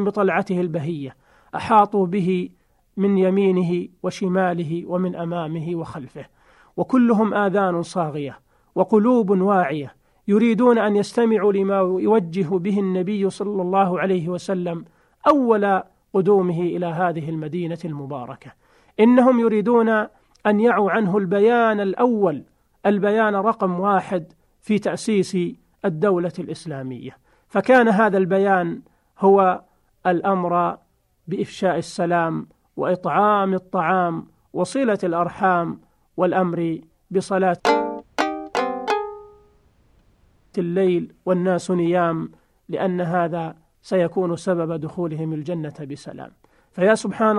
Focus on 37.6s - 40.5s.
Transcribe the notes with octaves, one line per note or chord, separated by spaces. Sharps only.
G#3 A#3 D4
D#4 G4
G3 B3 C4
G#4 A4